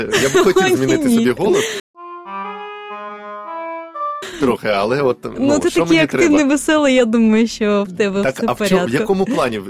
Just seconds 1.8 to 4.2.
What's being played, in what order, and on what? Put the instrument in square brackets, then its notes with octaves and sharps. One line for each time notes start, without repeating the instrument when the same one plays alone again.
[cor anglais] F4
G3
G#4
G#3
G#3
E4
D5